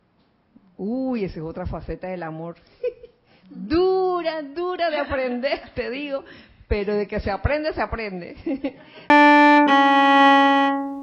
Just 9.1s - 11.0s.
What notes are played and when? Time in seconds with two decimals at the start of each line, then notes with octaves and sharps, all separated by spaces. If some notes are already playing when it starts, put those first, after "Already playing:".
Already playing: D4
9.68 C#4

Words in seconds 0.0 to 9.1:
Uy, esa es otra faceta del amor. dura, dura de aprender, te digo, pero de que se aprende, se aprende.